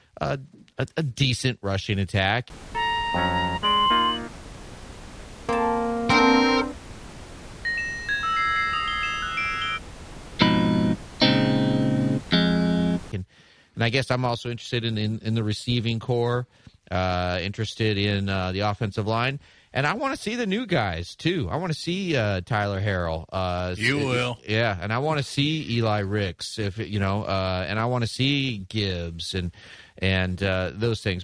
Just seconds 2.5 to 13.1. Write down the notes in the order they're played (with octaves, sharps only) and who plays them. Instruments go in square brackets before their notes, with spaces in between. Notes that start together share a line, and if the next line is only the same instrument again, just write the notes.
[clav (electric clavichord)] A4 [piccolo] A#5
[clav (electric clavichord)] F2 F#3 C#4
[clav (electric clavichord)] G#3 D5 [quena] C6 [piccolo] F#7
[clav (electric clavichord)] A#3 D#4 F4
[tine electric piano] A#3 [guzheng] C4 A5
[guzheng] B3 D4 C5 [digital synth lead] C4 [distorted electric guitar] A#4
[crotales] A#6
E7
G#6
E6
C7
C7
D#6
G7
E7
F#6
D7
G7
[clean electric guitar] F2 G#2 B2 F3 D#4 B5
A#2 C#3 F3 G#3 C4 D#4
F2 G#3